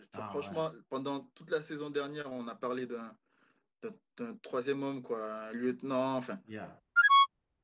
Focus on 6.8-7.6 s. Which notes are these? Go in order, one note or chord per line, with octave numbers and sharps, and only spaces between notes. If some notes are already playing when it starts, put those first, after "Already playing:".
F6
G#6
C#6